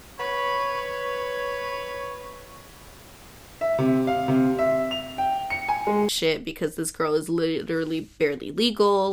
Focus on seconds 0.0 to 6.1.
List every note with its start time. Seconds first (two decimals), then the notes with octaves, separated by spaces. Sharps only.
0.19 B4 C#5
3.61 E5
3.79 C3
4.07 F5
4.28 C3
4.59 E5
4.91 F7
5.18 G5
5.50 C#7
5.69 G#5
5.87 G#3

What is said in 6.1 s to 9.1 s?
shit because this girl is literally barely legal.